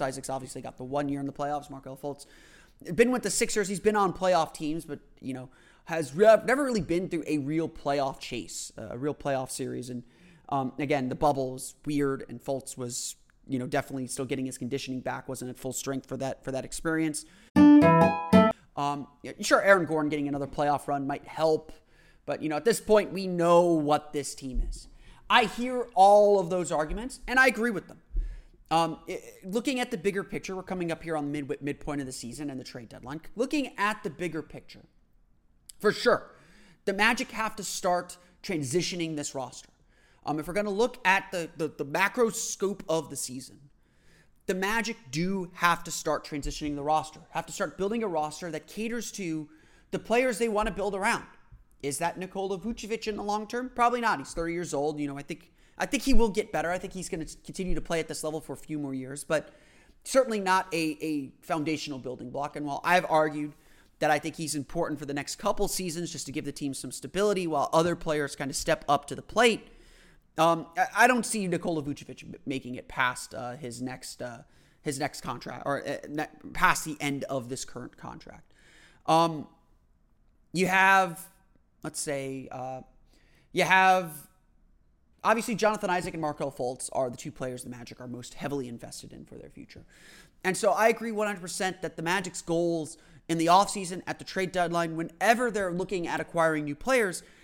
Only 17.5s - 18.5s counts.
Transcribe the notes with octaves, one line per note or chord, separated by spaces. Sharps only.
D4
E3
G#5
A3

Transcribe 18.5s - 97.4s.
Um, sure, Aaron Gordon getting another playoff run might help, but you know at this point we know what this team is. I hear all of those arguments, and I agree with them. Um, it, looking at the bigger picture, we're coming up here on the mid, midpoint of the season and the trade deadline. Looking at the bigger picture, for sure, the Magic have to start transitioning this roster. Um, if we're going to look at the, the, the macro scope of the season, the Magic do have to start transitioning the roster, have to start building a roster that caters to the players they want to build around. Is that Nikola Vucevic in the long term? Probably not. He's 30 years old. You know, I think I think he will get better. I think he's going to continue to play at this level for a few more years, but certainly not a, a foundational building block. And while I've argued that I think he's important for the next couple seasons just to give the team some stability while other players kind of step up to the plate, um, I don't see Nikola Vucevic making it past uh, his next uh, his next contract or uh, past the end of this current contract. Um, you have let's say uh, you have obviously Jonathan Isaac and Markelle Fultz are the two players the Magic are most heavily invested in for their future. And so I agree 100% that the Magic's goals in the offseason at the trade deadline, whenever they're looking at acquiring new players,